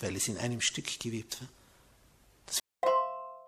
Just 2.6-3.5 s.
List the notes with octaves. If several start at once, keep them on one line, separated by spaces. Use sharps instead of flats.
C5 E5 F5 C6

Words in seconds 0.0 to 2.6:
weil es in einem Stück gewebt war, dass